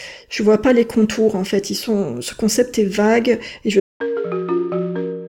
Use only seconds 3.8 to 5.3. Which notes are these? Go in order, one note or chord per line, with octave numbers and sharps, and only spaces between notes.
C#4 A#4
G#4
F3
F#4
C#4 F4
F3 F#4
C#4 A#4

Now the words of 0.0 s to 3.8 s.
je vois pas les contours, en fait, ils sont, ce concept est vague, et je